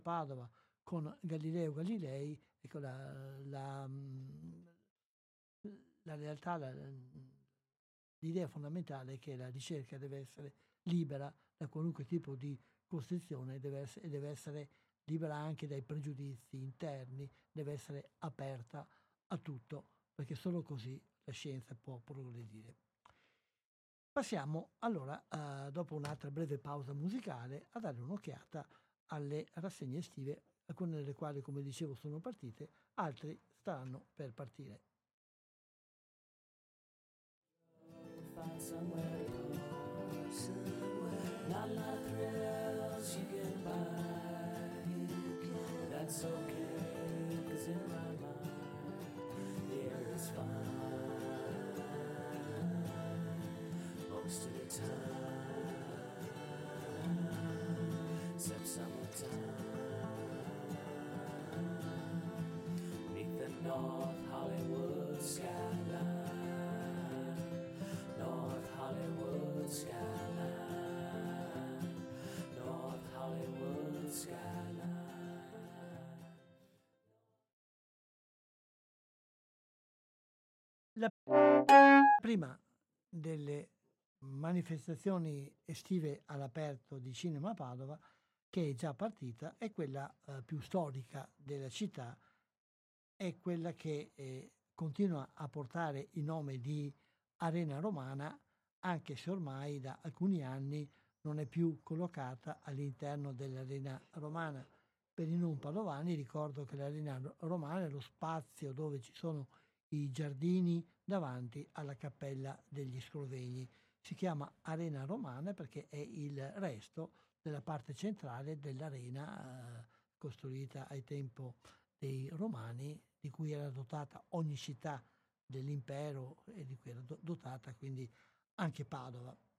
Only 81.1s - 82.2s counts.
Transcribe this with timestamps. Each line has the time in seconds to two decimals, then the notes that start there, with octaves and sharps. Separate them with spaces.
81.30 C3 D4
81.69 C#4 G#5